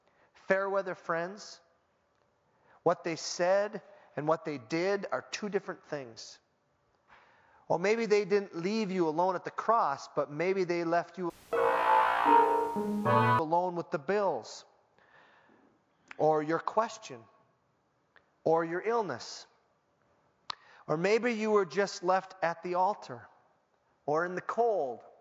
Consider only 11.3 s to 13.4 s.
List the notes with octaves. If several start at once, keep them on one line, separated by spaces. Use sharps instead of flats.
A#1 A#4 C5 E5 C#6
A5
D4 A4 A#4 E5 A#5
G#3
A#2 A3 B3 A4 D5 C#6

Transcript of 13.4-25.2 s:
alone with the bills, or your question, or your illness, or maybe you were just left at the altar or in the cold,